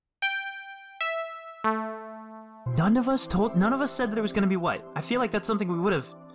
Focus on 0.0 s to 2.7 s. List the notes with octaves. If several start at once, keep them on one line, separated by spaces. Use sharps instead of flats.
G5
E5
A3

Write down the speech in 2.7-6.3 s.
None of us told. None of us said that it was gonna be white. I feel like that's something we would have.